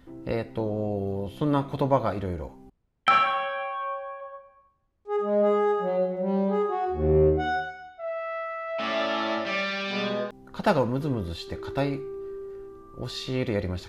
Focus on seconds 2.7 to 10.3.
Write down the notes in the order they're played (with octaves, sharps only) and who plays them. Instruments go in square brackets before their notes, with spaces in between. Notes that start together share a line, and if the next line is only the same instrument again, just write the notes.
[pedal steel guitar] C#5 G5 [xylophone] E6
[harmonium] G#4
G#3
G#4
F#3
F#3
G3
G#4
F#4
D#2
F#5
[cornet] E5
[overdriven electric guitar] A2 [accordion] C#4 D5
[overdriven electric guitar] G3 [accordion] D5
[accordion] B2 G#3 B3